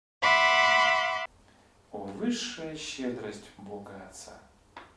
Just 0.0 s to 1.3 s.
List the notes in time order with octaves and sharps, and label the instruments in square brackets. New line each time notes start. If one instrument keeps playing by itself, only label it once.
[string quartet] E5 F#5 B5 C6 D6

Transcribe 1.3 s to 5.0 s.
О высшая щедрость Бога Отца!